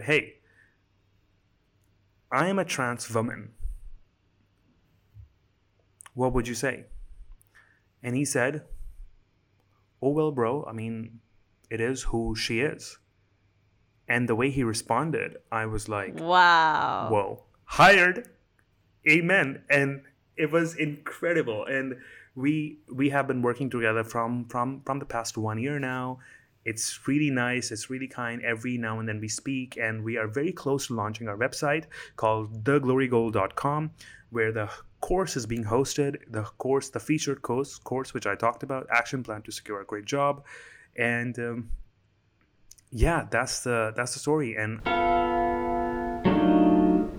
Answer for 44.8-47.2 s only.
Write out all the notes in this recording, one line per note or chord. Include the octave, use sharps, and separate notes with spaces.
B3 F4 A4 F5
F#3 A3 D4 D#4 F4